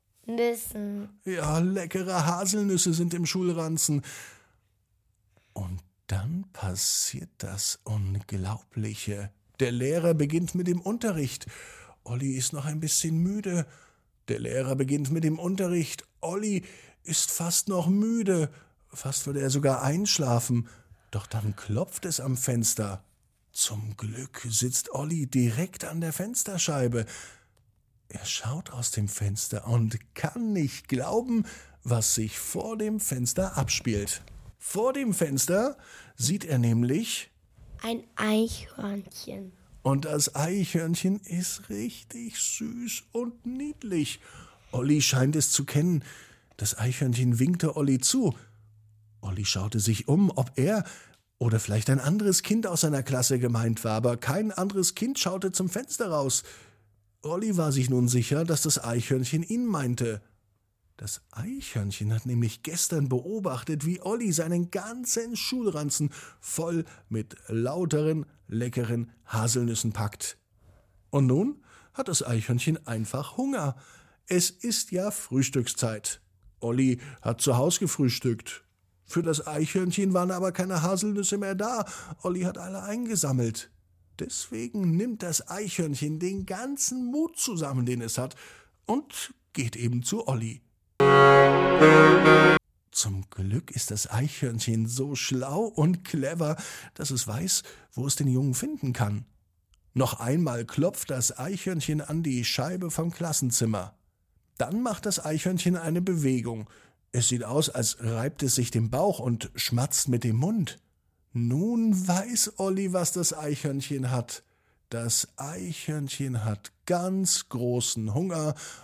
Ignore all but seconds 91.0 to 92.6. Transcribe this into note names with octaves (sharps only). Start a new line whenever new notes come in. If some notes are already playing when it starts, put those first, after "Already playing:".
Already playing: C#3 F#3 C#4 F#4 B4
D#3
D#3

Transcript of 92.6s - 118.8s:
Zum Glück ist das Eichhörnchen so schlau und clever, dass es weiß, wo es den Jungen finden kann. Noch einmal klopft das Eichhörnchen an die Scheibe vom Klassenzimmer. Dann macht das Eichhörnchen eine Bewegung. Es sieht aus, als reibt es sich den Bauch und schmatzt mit dem Mund. Nun weiß Olli, was das Eichhörnchen hat. Das Eichhörnchen hat ganz großen Hunger.